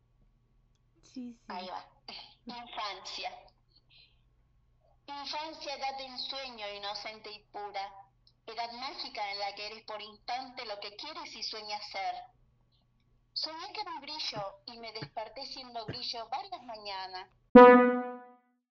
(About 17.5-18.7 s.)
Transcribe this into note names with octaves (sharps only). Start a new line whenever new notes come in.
B3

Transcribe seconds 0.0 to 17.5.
Sí, sí. Ahí va. Infancia. Infancia, edad de ensueño, inocente y pura. Edad mágica en la que eres por instante lo que quieres y sueñas ser. Soñé que era un brillo y me desperté siendo brillo varias mañanas,